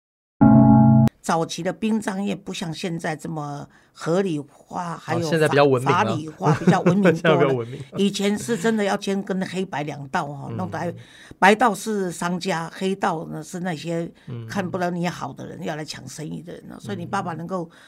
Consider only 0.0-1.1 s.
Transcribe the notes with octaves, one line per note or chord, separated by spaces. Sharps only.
G#1 C3 A3 C#4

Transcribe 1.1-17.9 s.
早期的殡葬业不像现在这么合理化，还有法理化比较文明多了。以前是真的要先跟黑白两道哈，弄得白道是商家，黑道呢是那些看不到你好的人要来抢生意的人所以你爸爸能够